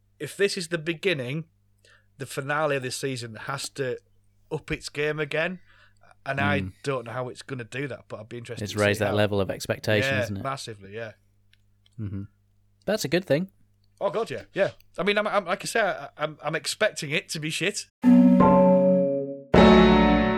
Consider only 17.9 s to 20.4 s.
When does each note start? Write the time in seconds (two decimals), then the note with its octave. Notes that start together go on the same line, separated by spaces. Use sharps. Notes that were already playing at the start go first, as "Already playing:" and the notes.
18.04 F#3 B3 C4
18.40 C#3 A5 C6
19.54 A#1 D3 F#3 A3 D4 D#5 G#5